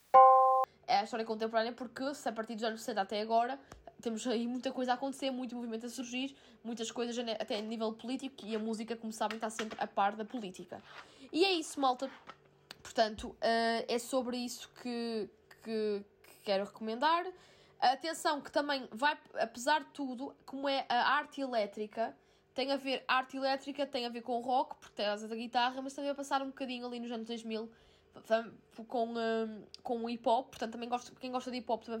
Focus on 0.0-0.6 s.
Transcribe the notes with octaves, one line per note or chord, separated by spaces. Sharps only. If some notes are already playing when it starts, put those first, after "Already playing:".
C5 G5 C6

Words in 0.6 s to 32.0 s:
é a história contemporânea, porque se a partir dos anos 60 até agora temos aí muita coisa a acontecer, muito movimento a surgir, muitas coisas até a nível político e a música, como sabem, está sempre a par da política. E é isso, malta. Portanto, uh, é sobre isso que, que, que, quero recomendar. Atenção que também vai, apesar de tudo, como é a arte elétrica, tem a ver, arte elétrica tem a ver com rock, a da guitarra, mas também vai passar um bocadinho ali nos anos 2000 com, um, com o hip hop, portanto também gosto, quem gosta de hip hop também